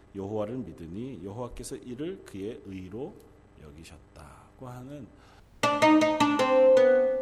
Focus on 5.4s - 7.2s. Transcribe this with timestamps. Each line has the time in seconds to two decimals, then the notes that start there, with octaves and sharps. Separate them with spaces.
5.63 D4
5.82 D#4
6.01 D#4
6.20 D4
6.39 C4
6.77 B3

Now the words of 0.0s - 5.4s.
여호와를 믿으니 여호와께서 이를 그의 의로 여기셨다고 하는